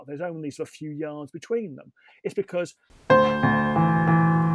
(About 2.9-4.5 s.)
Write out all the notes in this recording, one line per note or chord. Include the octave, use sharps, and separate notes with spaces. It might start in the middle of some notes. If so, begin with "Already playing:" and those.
D2 C5
D2
E3
E3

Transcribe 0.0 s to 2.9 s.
There's only sort of a few yards between them. It's because